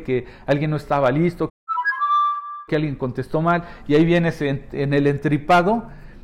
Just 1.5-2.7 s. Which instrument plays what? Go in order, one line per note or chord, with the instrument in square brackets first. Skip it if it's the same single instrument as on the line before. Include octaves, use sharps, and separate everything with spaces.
[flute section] E6
B5
G#6
C6
D6